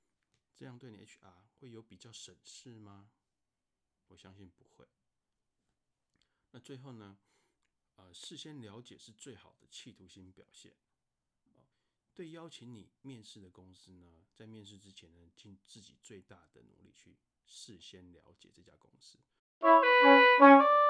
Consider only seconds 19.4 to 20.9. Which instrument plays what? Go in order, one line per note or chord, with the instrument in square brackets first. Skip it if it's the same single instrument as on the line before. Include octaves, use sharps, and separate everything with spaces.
[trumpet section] E4 [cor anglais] C#5
[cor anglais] B4
[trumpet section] C#4
[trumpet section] C#4 [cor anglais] C#5
[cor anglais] D5